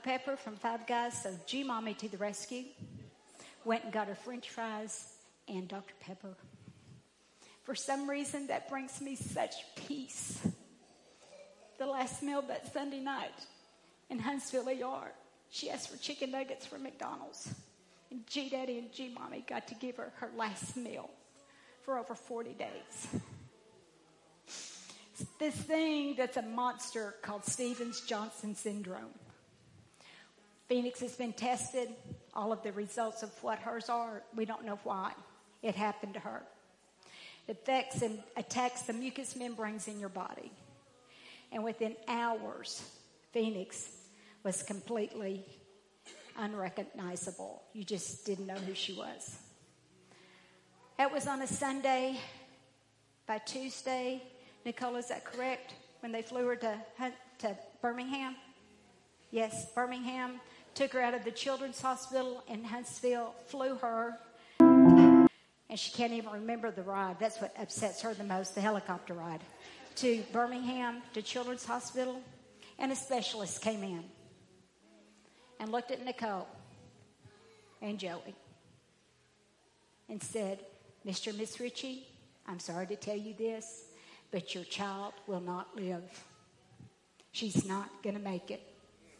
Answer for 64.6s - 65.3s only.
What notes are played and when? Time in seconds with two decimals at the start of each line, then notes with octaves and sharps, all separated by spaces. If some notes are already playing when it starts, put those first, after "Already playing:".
Already playing: C4 E4
64.85 F3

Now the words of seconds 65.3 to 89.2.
and she can't even remember the ride. That's what upsets her the most, the helicopter ride. To Birmingham, to Children's Hospital, and a specialist came in and looked at Nicole and Joey and said, Mr. Miss Ritchie, I'm sorry to tell you this, but your child will not live. She's not going to make it.